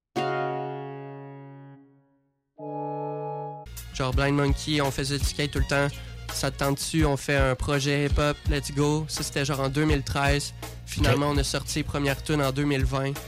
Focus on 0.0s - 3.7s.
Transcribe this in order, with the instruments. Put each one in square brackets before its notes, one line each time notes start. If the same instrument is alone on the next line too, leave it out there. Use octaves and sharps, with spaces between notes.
[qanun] C#3 F#4 D#5 F5
[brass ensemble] D3 D4 A4 B4 D#5 G#5